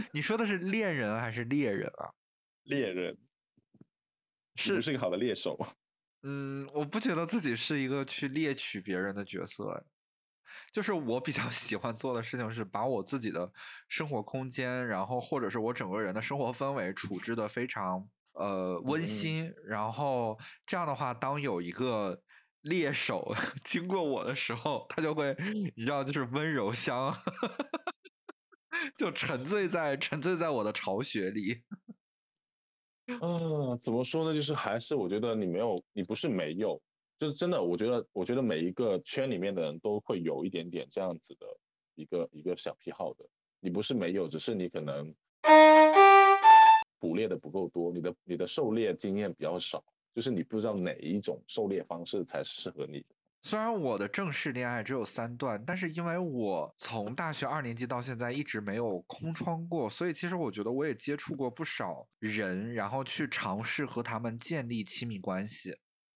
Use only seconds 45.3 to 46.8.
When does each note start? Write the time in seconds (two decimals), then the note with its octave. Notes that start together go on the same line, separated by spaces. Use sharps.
45.45 D#4
45.94 G4
46.44 A5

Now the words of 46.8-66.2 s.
捕猎的不够多，你的你的狩猎经验比较少，就是你不知道哪一种狩猎方式才适合你。虽然我的正式恋爱只有三段，但是因为我从大学二年级到现在一直没有空窗过，所以其实我觉得我也接触过不少人，然后去尝试和他们建立亲密关系。